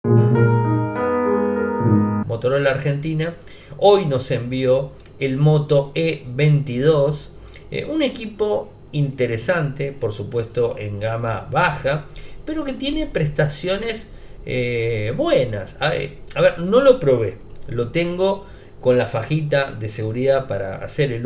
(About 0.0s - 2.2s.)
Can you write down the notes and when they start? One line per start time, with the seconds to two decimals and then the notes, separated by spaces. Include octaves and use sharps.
0.04 A#2 G#3
0.18 B2
0.31 A#2 A#4
0.65 D#4
0.96 B3
1.25 G#3
1.56 A#4
1.81 A#2
1.86 G#2 D#4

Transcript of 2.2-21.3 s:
Motorola Argentina. Hoy nos envió el Moto E22, eh, un equipo interesante, por supuesto en gama baja, pero que tiene prestaciones eh, buenas. a ver, no lo probé, lo tengo con la fajita de seguridad para hacer el